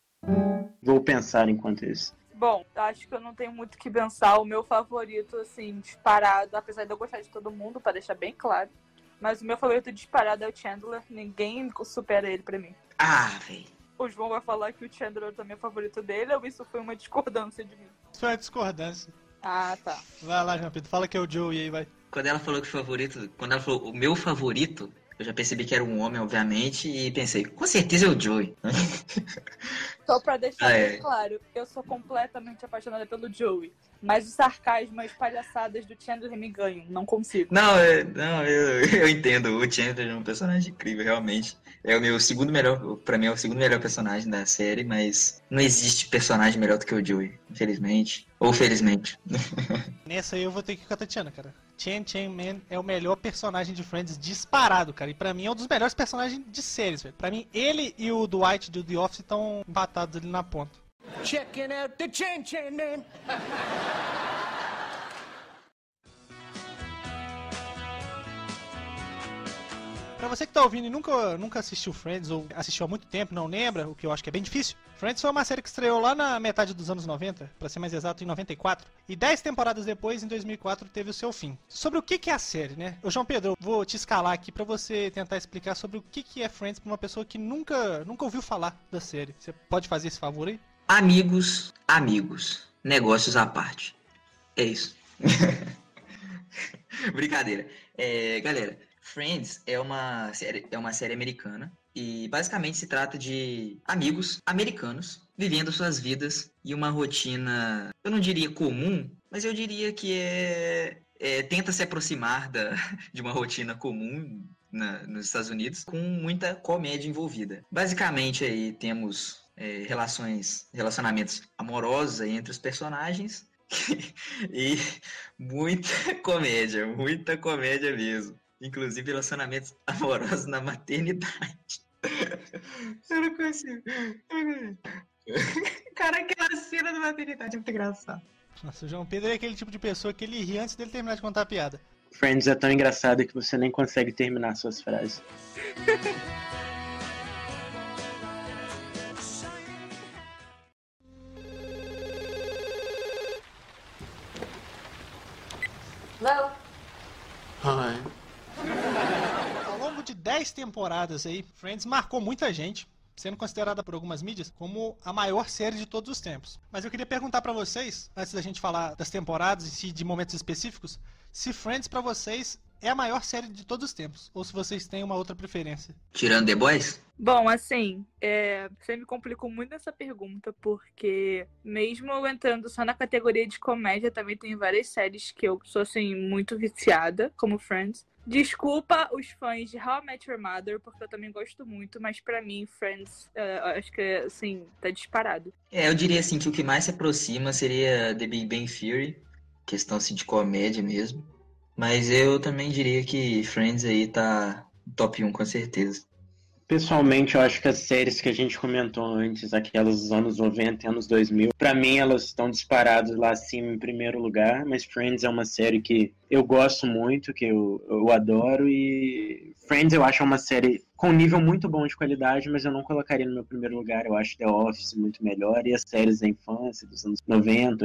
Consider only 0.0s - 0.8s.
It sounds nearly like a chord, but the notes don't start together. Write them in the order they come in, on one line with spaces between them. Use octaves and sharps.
E4 G3 G#3 G4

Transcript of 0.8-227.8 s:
Vou pensar enquanto isso. Bom, acho que eu não tenho muito o que pensar. O meu favorito, assim, disparado, apesar de eu gostar de todo mundo, pra deixar bem claro. Mas o meu favorito disparado é o Chandler. Ninguém supera ele pra mim. Ah, velho. O João vai falar que o Chandler também é o favorito dele, ou isso foi uma discordância de mim? Isso foi uma discordância. Ah, tá. Vai lá, João Pedro, fala que é o Joey aí, vai. Quando ela falou que o favorito, quando ela falou o meu favorito, eu já percebi que era um homem, obviamente, e pensei, com certeza é o Joey. Só pra deixar Ah, é. bem claro, eu sou completamente apaixonada pelo Joey. Mas o sarcasmo as palhaçadas do Chandler me ganham. Não consigo. Não, é- não eu, eu entendo. O Chandler é um personagem incrível, realmente. É o meu segundo melhor, pra mim é o segundo melhor personagem da série, mas não existe personagem melhor do que o Joey, infelizmente. Ou felizmente. Nessa aí eu vou ter que ir com a Tatiana, cara. Chen Chen Man é o melhor personagem de Friends disparado, cara. E pra mim é um dos melhores personagens de séries, velho. Pra mim, ele e o Dwight do The Office estão empatados ali na ponta. Checking out the Chin Chin Man. Pra você que tá ouvindo e nunca, nunca assistiu Friends ou assistiu há muito tempo, não lembra, o que eu acho que é bem difícil. Friends foi uma série que estreou lá na metade dos anos 90, pra ser mais exato, em 94. E 10 temporadas depois, em 2004, teve o seu fim. Sobre o que é a série, né? Ô João Pedro, vou te escalar aqui pra você tentar explicar sobre o que que é Friends pra uma pessoa que nunca, nunca ouviu falar da série. Você pode fazer esse favor aí? Amigos, amigos, negócios à parte. É isso. Brincadeira. É, galera, Friends é uma série, é uma série americana e basicamente se trata de amigos americanos vivendo suas vidas e uma rotina, eu não diria comum, mas eu diria que é, é tenta se aproximar da, de uma rotina comum na, nos Estados Unidos com muita comédia envolvida. Basicamente aí temos é, relações, relacionamentos amorosos entre os personagens e muita comédia, muita comédia mesmo. Inclusive relacionamentos amorosos na maternidade. Eu não consigo. Cara, aquela cena da maternidade é muito engraçada. Nossa, o João Pedro é aquele tipo de pessoa que ele ri antes dele terminar de contar a piada. Friends é tão engraçado que você nem consegue terminar suas frases. Hello? Hi. Ao longo de 10 temporadas aí, Friends marcou muita gente, sendo considerada por algumas mídias como a maior série de todos os tempos. Mas eu queria perguntar pra vocês, antes da gente falar das temporadas e de momentos específicos, se Friends pra vocês é a maior série de todos os tempos, ou se vocês têm uma outra preferência. Tirando The Boys? Bom, assim, é, você me complicou muito nessa pergunta, porque mesmo eu entrando só na categoria de comédia, também tem várias séries que eu sou, assim, muito viciada, como Friends. Desculpa os fãs de How I Met Your Mother, porque eu também gosto muito, mas pra mim, Friends, eu acho que, assim, tá disparado. É, eu diria assim que o que mais se aproxima seria The Big Bang Theory, questão assim de comédia mesmo. Mas eu também diria que Friends aí tá top 1 com certeza. Pessoalmente, eu acho que as séries que a gente comentou antes, aquelas dos anos 90 e anos 2000, pra mim elas estão disparadas lá acima em primeiro lugar, mas Friends é uma série que eu gosto muito, que eu, eu adoro, e Friends eu acho uma série com nível muito bom de qualidade, mas eu não colocaria no meu primeiro lugar, eu acho The Office muito melhor, e as séries da infância, dos anos 90,